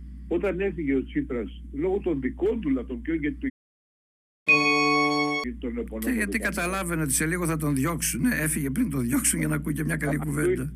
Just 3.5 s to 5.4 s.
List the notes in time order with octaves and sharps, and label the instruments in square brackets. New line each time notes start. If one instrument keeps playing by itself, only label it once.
[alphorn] D3 [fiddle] C#6 [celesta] D#7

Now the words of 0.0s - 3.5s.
όταν έφυγε ο Τσίπρας λόγω των δικών του λατών και όχι